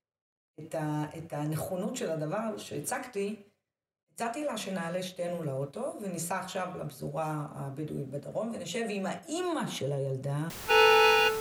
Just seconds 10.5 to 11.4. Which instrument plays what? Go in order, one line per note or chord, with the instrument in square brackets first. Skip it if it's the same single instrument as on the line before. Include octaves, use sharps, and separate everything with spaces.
[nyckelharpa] A4 [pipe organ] B4 G#5 A#5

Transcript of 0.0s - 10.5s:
את, ה... את הנכונות של הדבר שהצגתי, הצעתי לה שנעלה שתינו לאוטו וניסע עכשיו לפזורה הבדואית בדרום ונשב עם האימא של הילדה